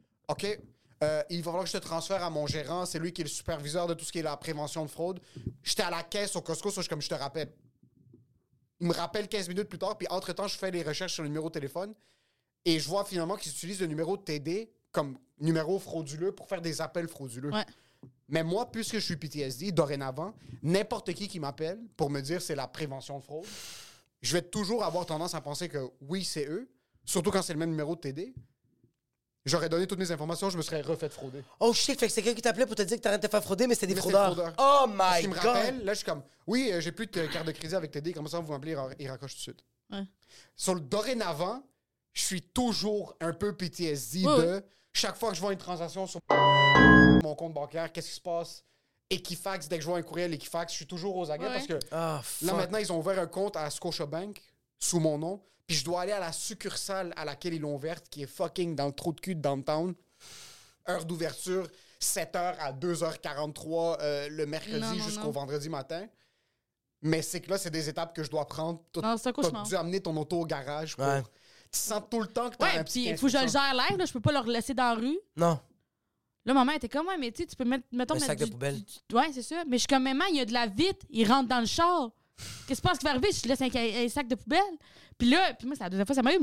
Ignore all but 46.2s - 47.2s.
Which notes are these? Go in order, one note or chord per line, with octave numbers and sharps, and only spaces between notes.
C#3 G3 B5
B1 C4 G#6